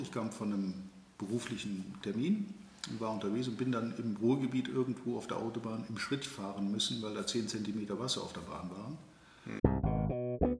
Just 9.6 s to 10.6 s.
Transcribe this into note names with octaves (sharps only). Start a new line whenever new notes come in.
C2 G#2
G#1 B2
B2
D2 A3 B3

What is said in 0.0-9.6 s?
Ich kam von einem beruflichen Termin und war unterwegs und bin dann im Ruhrgebiet irgendwo auf der Autobahn im Schritt fahren müssen, weil da 10 cm Wasser auf der Bahn waren.